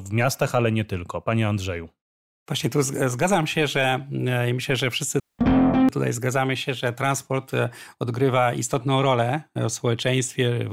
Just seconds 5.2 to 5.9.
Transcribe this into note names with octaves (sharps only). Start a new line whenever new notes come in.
A#3
F1 A3 C4
C4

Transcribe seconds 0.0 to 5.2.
w miastach, ale nie tylko. Panie Andrzeju. Właśnie tu zgadzam się, że e, myślę, że wszyscy